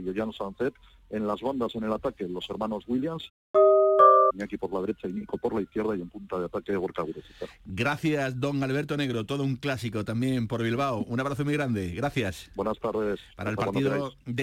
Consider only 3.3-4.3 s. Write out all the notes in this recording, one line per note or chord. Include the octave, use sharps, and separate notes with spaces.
G4 D#5 D#6
C5 D5 D6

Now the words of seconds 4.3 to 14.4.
Iñaki por la derecha y Nico por la izquierda y en punta de ataque Gorka Gurezita. Gracias, don Alberto Negro, todo un clásico también por Bilbao. Un abrazo muy grande, gracias. Buenas tardes. Para el partido de